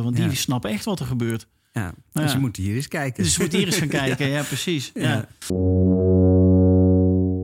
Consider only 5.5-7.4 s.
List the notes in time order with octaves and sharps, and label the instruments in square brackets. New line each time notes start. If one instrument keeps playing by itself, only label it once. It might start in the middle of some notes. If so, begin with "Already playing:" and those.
Already playing: [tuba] F#2
F#2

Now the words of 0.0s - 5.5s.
Want die snappen echt wat er gebeurt. Ja, Ja. dus je moet hier eens kijken. Dus we moeten hier eens gaan kijken. ja. precies. Ja.